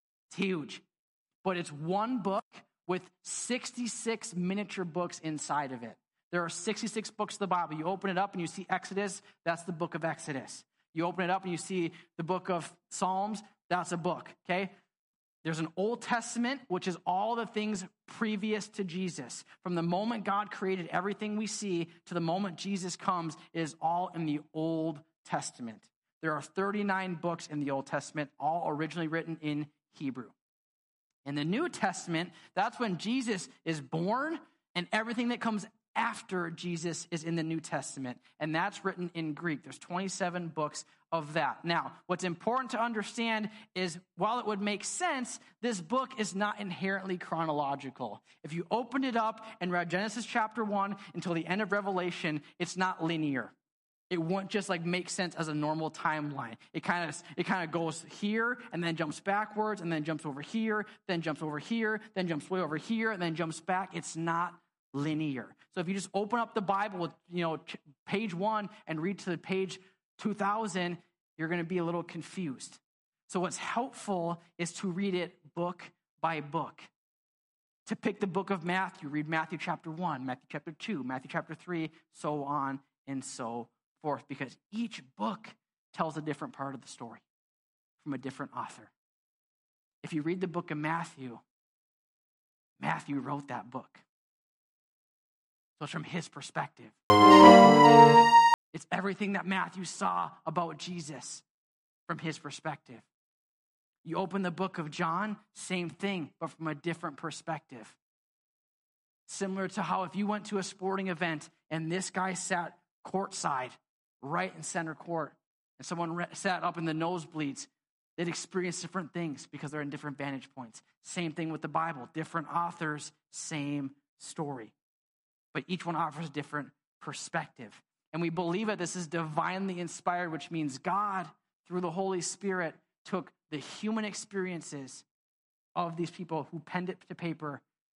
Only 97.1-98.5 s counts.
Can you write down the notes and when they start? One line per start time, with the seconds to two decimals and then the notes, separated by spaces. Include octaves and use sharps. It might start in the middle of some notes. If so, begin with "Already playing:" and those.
Already playing: G#2 C6
97.20 G3
97.30 A#5
97.42 A#3 B5
97.63 D3
97.83 A#3 A#5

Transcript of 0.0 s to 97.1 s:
It's huge. But it's one book with 66 miniature books inside of it. There are 66 books of the Bible. You open it up and you see Exodus, that's the book of Exodus. You open it up and you see the book of Psalms, that's a book, okay? There's an Old Testament, which is all the things previous to Jesus. From the moment God created everything we see to the moment Jesus comes is all in the Old Testament. There are 39 books in the Old Testament, all originally written in Hebrew. In the New Testament, that's when Jesus is born and everything that comes after Jesus is in the New Testament, and that's written in Greek. There's 27 books of that. Now, what's important to understand is while it would make sense, this book is not inherently chronological. If you opened it up and read Genesis chapter 1 until the end of Revelation, it's not linear. It won't just like make sense as a normal timeline. It kind of it kind of goes here and then jumps backwards and then jumps over here, then jumps over here, then jumps way over here and then jumps back. It's not linear. So if you just open up the Bible with, you know, page one and read to the page 2000, you're going to be a little confused. So what's helpful is to read it book by book. To pick the book of Matthew, read Matthew chapter 1, Matthew chapter 2, Matthew chapter 3, so on and so forth, because each book tells a different part of the story from a different author. If you read the book of Matthew, Matthew wrote that book. So it's from his perspective.